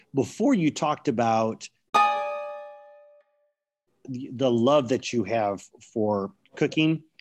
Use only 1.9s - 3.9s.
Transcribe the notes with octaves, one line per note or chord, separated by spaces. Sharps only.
D5 G#5 D#6